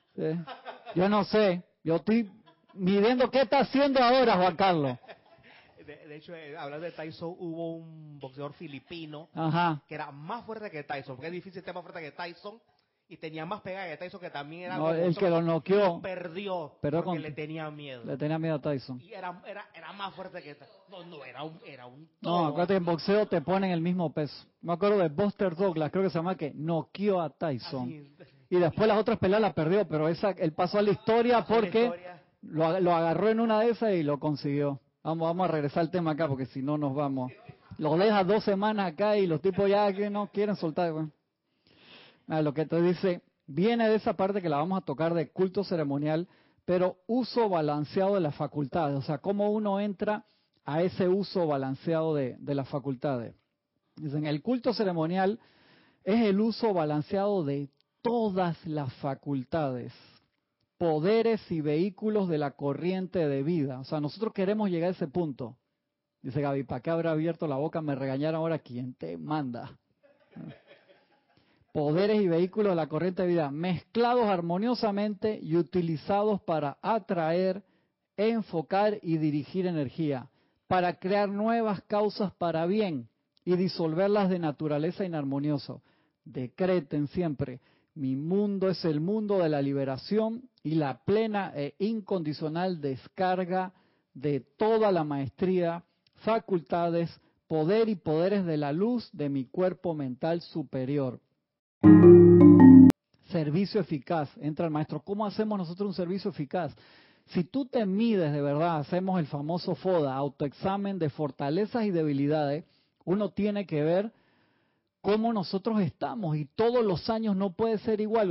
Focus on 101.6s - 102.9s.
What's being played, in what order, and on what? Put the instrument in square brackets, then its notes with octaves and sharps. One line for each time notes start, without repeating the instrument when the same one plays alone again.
[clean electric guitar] G#2 F3 G#3 [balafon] D#4
[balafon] F4
D4
C4